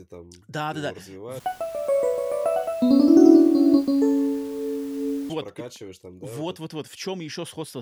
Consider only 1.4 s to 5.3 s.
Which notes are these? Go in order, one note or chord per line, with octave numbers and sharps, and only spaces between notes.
F#5
E5
D5
C#5
B4
C#5
D5
E5
F#5
E5
B3
C#4
D4
E4
F#4
E4
D4
C#4
C#4
C#4
A4